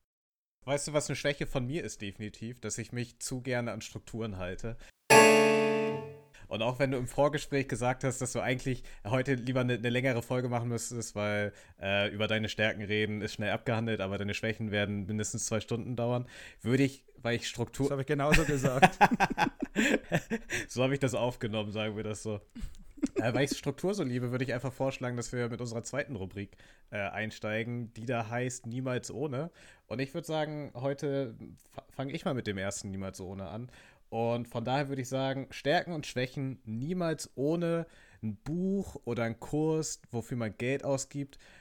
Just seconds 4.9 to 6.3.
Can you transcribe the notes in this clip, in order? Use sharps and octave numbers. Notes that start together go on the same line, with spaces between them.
C#3 A3 C#4 D4 G#5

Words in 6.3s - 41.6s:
Und auch wenn du im Vorgespräch gesagt hast, dass du eigentlich heute lieber eine, eine längere Folge machen müsstest, weil äh, über deine Stärken reden ist schnell abgehandelt, aber deine Schwächen werden mindestens zwei Stunden dauern, würde ich, weil ich Struktur. Das habe ich genauso gesagt. so habe ich das aufgenommen, sagen wir das so äh, weil ich Struktur so liebe, würde ich einfach vorschlagen, dass wir mit unserer zweiten Rubrik äh, einsteigen, die da heißt Niemals ohne. Und ich würde sagen, heute fange ich mal mit dem ersten Niemals ohne an. Und von daher würde ich sagen, Stärken und Schwächen niemals ohne ein Buch oder ein Kurs, wofür man Geld ausgibt,